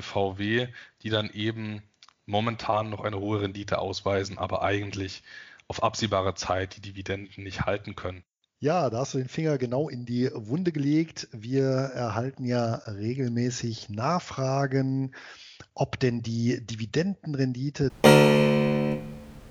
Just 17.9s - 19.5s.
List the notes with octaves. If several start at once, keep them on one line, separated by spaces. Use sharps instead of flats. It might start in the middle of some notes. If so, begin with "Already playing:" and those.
D2 D3 A#4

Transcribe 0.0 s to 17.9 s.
VW, die dann eben momentan noch eine hohe Rendite ausweisen, aber eigentlich auf absehbare Zeit die Dividenden nicht halten können. Ja, da hast du den Finger genau in die Wunde gelegt. Wir erhalten ja regelmäßig Nachfragen, ob denn die Dividendenrendite